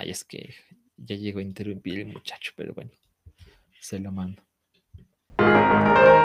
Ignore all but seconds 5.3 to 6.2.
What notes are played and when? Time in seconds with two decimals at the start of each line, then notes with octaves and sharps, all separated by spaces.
5.39 G#2 D#3 F4
5.46 G#4
5.55 G#1 A#4
5.70 G#2 D#3
5.85 A#1 A#4
5.96 C5
6.02 D#3 A#4